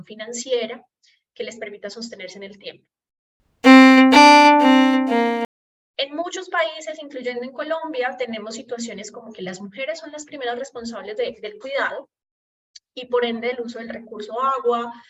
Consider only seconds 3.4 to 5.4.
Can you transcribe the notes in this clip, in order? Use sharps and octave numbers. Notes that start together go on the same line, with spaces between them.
C4
D4
C4
A#3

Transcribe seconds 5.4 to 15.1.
En muchos países, incluyendo en Colombia, tenemos situaciones como que las mujeres son las primeras responsables del cuidado, y por ende el uso del recurso agua,